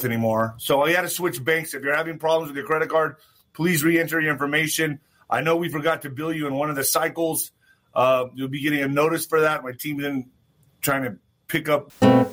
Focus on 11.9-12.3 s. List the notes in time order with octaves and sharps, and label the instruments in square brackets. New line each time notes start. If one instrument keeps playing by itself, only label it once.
[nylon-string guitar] B2 A3 C4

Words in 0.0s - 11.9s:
anymore. So I had to switch banks. If you're having problems with your credit card, please re-enter your information. I know we forgot to bill you in one of the cycles. Uh, you'll be getting a notice for that. My team been trying to pick up